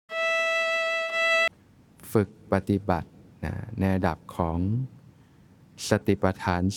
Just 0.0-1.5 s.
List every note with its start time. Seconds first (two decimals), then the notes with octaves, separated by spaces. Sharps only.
0.13 E5
1.12 E5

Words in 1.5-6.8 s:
ฝึกปฏิบัตินะในระดับของสติปัฏฐาน